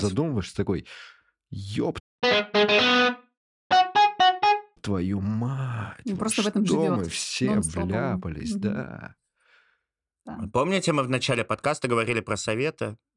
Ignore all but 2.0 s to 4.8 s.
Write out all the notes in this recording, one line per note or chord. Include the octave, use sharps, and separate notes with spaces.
B3
G#3
G#3
G#3
B3
F#4
G#4
F#4
G#4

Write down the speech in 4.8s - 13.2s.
твою мать, ну, просто в этом живет. мы все вляпались, да. Да. Помните, мы в начале подкаста говорили про советы,